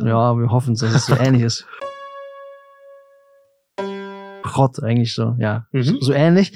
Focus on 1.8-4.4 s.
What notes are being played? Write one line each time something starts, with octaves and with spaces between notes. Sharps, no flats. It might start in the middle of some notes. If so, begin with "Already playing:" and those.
C#5
G3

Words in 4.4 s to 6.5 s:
Roth eigentlich so, ja, mhm. so, so, ähnlich.